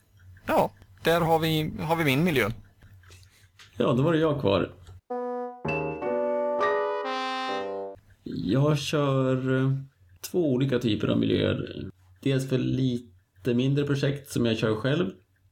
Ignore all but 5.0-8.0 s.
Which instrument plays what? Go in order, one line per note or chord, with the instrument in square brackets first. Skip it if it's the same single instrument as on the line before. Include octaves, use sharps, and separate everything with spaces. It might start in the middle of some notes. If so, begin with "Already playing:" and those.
[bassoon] B3
[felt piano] D#2 E7 [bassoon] C#3
[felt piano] B3 F#4 [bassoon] D4
[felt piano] G#4 D6 A#6 [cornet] B4
[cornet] C4
[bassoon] G2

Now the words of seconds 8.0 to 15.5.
Jag kör eh, två olika typer av miljöer. Dels för lite mindre projekt som jag kör själv.